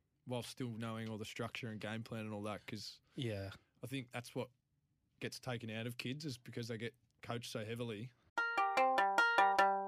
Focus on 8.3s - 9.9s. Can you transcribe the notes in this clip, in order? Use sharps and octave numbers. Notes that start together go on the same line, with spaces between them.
A#4
G4
C4
G3
A#4
G3
G3